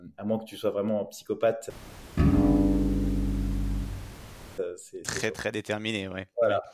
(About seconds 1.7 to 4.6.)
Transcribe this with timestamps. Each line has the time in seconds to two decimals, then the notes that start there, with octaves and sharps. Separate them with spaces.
2.17 G1 C#3